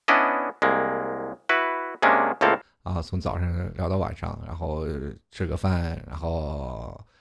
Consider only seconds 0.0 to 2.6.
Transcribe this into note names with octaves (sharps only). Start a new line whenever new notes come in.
B3 C#4 D4 E4 D5 D#5
C2 G#3 A#3
E4 F#4 B4
C3 G#3 A#3 C#4 D4
C#2 A2 A#3 C4 A4 F5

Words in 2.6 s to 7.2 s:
啊，从早上聊到晚上，然后吃个饭，然后